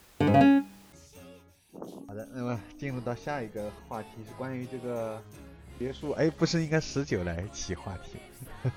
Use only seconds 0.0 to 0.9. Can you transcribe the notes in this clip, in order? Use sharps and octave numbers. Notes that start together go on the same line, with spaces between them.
D3
G#2
C#3
C#4